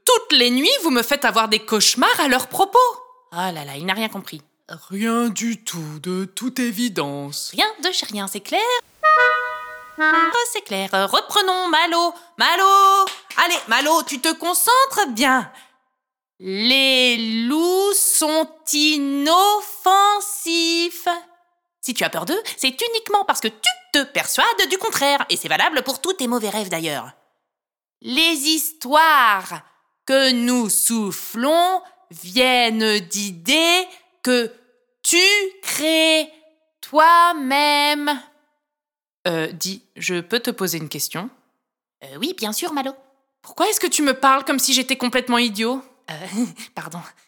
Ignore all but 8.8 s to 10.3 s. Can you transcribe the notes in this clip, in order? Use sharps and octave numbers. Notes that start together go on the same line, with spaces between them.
D#5
B4
D#4
E4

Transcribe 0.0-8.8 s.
toutes les nuits vous me faites avoir des cauchemars à leur propos. Ah là là, il n'a rien compris. Rien du tout, de toute évidence. Rien de chez rien, c'est clair,